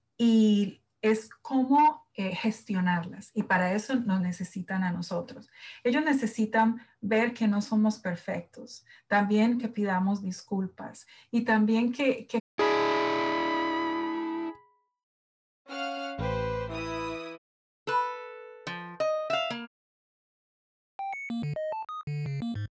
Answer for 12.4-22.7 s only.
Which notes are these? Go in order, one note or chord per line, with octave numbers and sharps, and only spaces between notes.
D4 E4 G#4 B5
C#4 F5 F#5 F6
A1 G4 B4 C5
E3 E4 D#6
A4 B4
F3
D#5
E5 F5
A#3
G5
C#7
A#3
D3
D#5
A5
D#6
D3
C#3
A#3
G#2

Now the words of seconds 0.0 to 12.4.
y es cómo eh, gestionarlas. Y para eso nos necesitan a nosotros. Ellos necesitan ver que no somos perfectos, también que pidamos disculpas y también que,